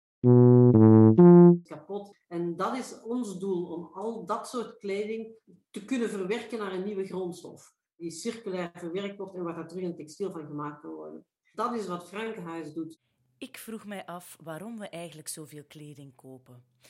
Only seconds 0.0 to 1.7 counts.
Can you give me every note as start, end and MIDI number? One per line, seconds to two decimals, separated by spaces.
0.25 0.74 47
0.74 1.09 45
1.18 1.49 53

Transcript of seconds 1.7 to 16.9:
kapot. En dat is ons doel, om al dat soort kleding te kunnen verwerken naar een nieuwe grondstof. Die circulair verwerkt wordt en waar er terug een textiel van gemaakt kan worden. Dat is wat Frankenhuis doet. Ik vroeg mij af waarom we eigenlijk zoveel kleding kopen